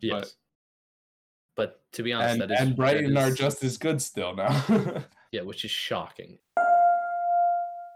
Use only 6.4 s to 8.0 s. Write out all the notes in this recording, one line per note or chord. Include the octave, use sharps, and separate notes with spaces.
F5